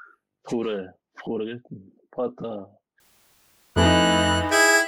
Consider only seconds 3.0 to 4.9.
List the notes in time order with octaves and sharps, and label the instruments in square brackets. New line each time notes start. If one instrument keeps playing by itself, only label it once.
[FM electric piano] F2 A3 E4 [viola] E3 D#4 [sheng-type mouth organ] F#6
[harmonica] E4 [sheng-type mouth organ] G#4 [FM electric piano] G5 G#6